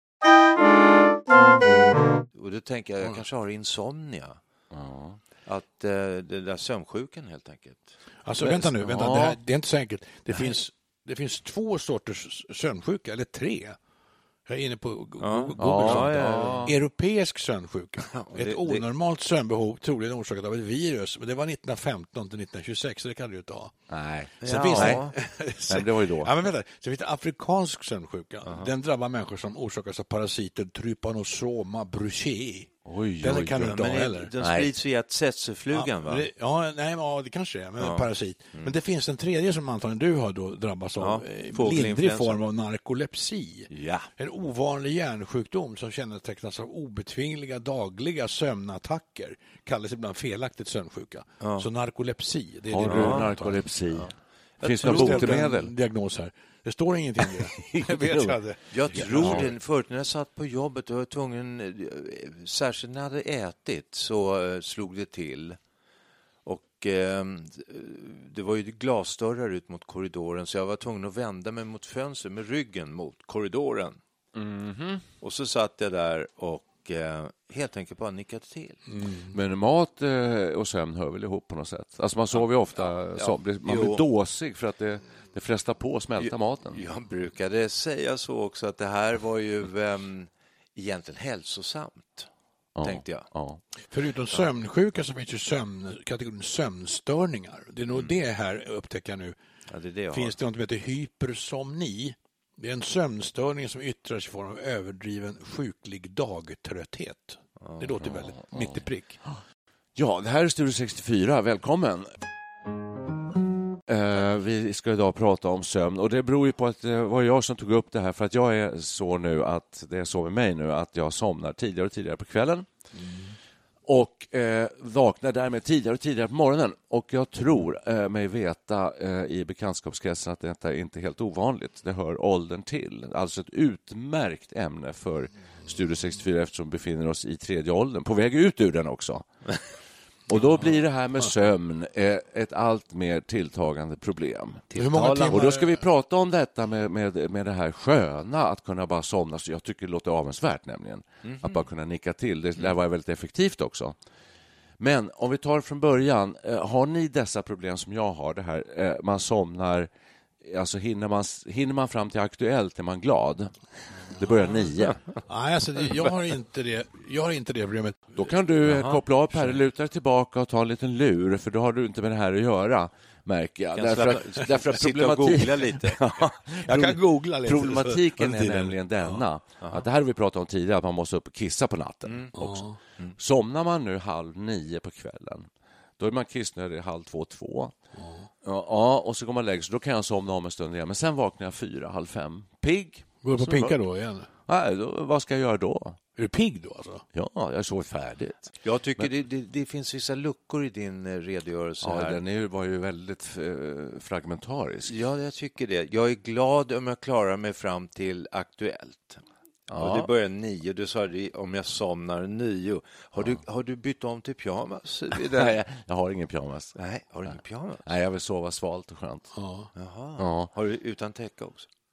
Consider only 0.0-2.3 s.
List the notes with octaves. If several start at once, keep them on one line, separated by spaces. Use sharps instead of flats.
E4 D#5 G5
G#3 D4 D#4 F4 A4 D5
A#2 B3 C4 F5 A5 C6
G2 G#3 B4 F#5
B2 D3 A#3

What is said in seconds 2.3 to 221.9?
Och då tänker jag jag kanske har insomnia. Att eh, det där sömnsjukan helt enkelt. Alltså vänta nu, vänta, Ja. det, här, det är inte så enkelt. Det finns, det finns två sorters sömnsjuka, eller tre. Jag är inne på. Google. Ja, ja, ja. Europeisk sömnsjuka. det- Ett det- onormalt sömnbehov, troligen orsakat av ett virus. Men det var 1915 till 1926, så det kan du ju inte ha. Nej. Sen finns det, Nej, det var ju då. Ja, men vänta. Sen finns det afrikansk sömnsjuka. Den drabbar människor som orsakas av parasiten Trypanosoma brucei. Oj, Den oj, kan du inte ha heller. den sprids via tsetseflugan va? det, ja, nej, ja, det kanske är, men parasit. Men det finns en tredje som antagligen du har då drabbats av. Ja, eh, lindrig form av narkolepsi. Ja. En ovanlig hjärnsjukdom som kännetecknas av obetvingliga dagliga sömnattacker. Kallas ibland felaktigt sömnsjuka. Så narkolepsi. Det är Har det du narkolepsi? Finns det något botemedel? diagnos här. Det står ingenting i det. Jag vet jag tror det. Förut när jag satt på jobbet och var tvungen, särskilt när jag hade ätit, så eh, slog det till. Och eh, det var ju glasdörrar ut mot korridoren så jag var tvungen att vända mig mot fönstret med ryggen mot korridoren. Och så satt jag där och eh, helt enkelt bara nickade till. Men mat eh, och sömn hör väl ihop på något sätt? Alltså man sover ju ofta, så, blir- man Jo. blir dåsig för att det, det frestar på att smälta maten. Jag brukade säga så också att det här var ju ehm, egentligen hälsosamt, Ja, tänkte jag. Ja. Förutom sömnsjuka så finns ju sömn, kategorin sömnstörningar. Det är nog Mm. det här upptäcker jag nu. Ja, det det jag finns det något som heter hypersomni. Det är en sömnstörning som yttrar sig i form av överdriven sjuklig dagtrötthet. Det låter väldigt mitt i prick. ja, det här är Studio 64. Välkommen! Eh, vi ska idag prata om sömn och det beror ju på att det var jag som tog upp det här för att jag är så nu att det är så med mig nu att jag somnar tidigare och tidigare på kvällen och eh, vaknar därmed tidigare och tidigare på morgonen. Och jag tror eh, mig veta eh, i bekantskapskretsen att detta är inte helt ovanligt. Det hör åldern till. Alltså ett utmärkt ämne för Studio 64 eftersom vi befinner oss i tredje åldern, på väg ut ur den också. Och då blir det här med sömn eh, ett allt mer tilltagande problem. Hur många timmar- Och då ska vi prata om detta med, med, med det här sköna, att kunna bara somna. Så jag tycker det låter avundsvärt nämligen. Att bara kunna nicka till. Det lär vara väldigt effektivt också. Men om vi tar från början, eh, har ni dessa problem som jag har? Det här, eh, man somnar, alltså hinner man, hinner man fram till Aktuellt är man glad. Det börjar nio. Nej, alltså, jag, har inte det, jag har inte det problemet. Då kan du eh, koppla av Per, luta dig tillbaka och ta en liten lur, för då har du inte med det här att göra, märker jag. Därför slappa- att, därför att sitta och problematik- googla lite. Ja, Jag kan googla lite. Problematiken är nämligen denna, att det här har vi pratat om tidigare, att man måste upp och kissa på natten också. Somnar man nu halv nio på kvällen, då är man kissnödig halv två, två. Ja, ja, och så går man lägger sig, då kan jag somna om en stund igen, men sen vaknar jag fyra, halv fem, pigg. Går du på pinka då- igen? Nej, då, vad ska jag göra då? Är du pigg då alltså? Ja, jag sovit färdigt. Jag tycker det, det, det finns vissa luckor i din eh, redogörelse Ja, här. den är, var ju väldigt eh, fragmentarisk. Ja, jag tycker det. Jag är glad om jag klarar mig fram till Aktuellt. Och det börjar nio. Du sa det om jag somnar nio. Har, du, har du bytt om till pyjamas? Nej, jag har ingen pyjamas. Nej, har du ingen pyjamas? Nej, jag vill sova svalt och skönt. Ja. Jaha. Ja. Har du utan täcke också?